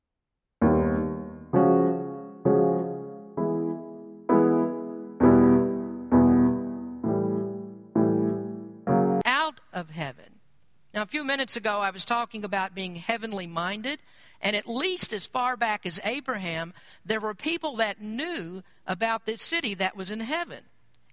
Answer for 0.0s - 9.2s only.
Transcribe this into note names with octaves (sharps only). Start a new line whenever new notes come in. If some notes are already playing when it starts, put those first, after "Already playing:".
D#2 D#3 G3 B3
C#3 F3 G#3 C#4 F#4
C#3 F3 G#3 C#4 F#4
E3 G#3 B3 E4
E3 G#3 B3 E4
E2 B2 G3 B3 E4
E2 B2 G3 B3 E4
A2 E3 G3
A2 E3 G3
C#3 F#3 A#3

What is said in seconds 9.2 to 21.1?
out of heaven. Now, a few minutes ago, I was talking about being heavenly minded, and at least as far back as Abraham, there were people that knew about this city that was in heaven